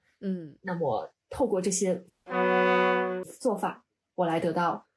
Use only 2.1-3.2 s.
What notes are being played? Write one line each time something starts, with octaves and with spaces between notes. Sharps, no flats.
F#3 B3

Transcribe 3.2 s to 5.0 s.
做法，我来得到。